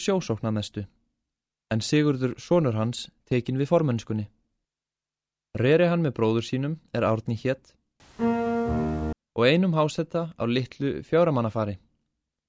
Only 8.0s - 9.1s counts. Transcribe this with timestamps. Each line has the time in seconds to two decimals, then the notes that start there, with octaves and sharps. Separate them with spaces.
8.19 A#3
8.65 D#2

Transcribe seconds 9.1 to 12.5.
og einum hásetta á litlu fjáramannafari.